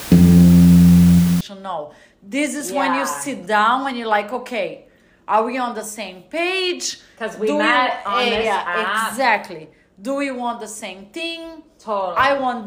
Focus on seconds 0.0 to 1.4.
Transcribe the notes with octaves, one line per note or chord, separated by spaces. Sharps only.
F2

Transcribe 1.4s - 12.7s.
to know. This is yeah. when you sit down and you're like, okay, are we on the same page? Because we Do met eh, on this app. Exactly. Do we want the same thing? Totally. I want